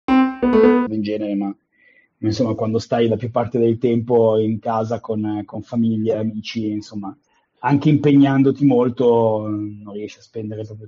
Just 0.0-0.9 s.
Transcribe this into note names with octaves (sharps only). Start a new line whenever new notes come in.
C4
B3
A3
B3